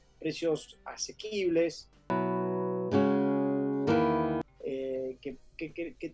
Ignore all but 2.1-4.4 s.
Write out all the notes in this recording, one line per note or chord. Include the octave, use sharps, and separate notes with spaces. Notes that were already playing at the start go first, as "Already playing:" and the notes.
Already playing: B2 F#3 B3 E4 B4
C#3 G#3 C#4 F#4
E2 D#3 A#3 E4 B4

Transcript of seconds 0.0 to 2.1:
precios asequibles,